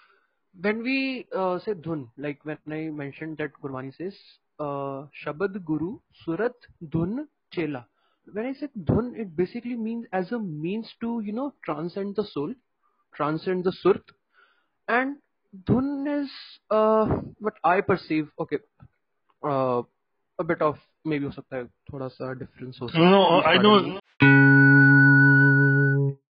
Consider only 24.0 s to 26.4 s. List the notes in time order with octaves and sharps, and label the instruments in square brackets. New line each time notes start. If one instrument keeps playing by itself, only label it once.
[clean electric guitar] C#3 [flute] F#6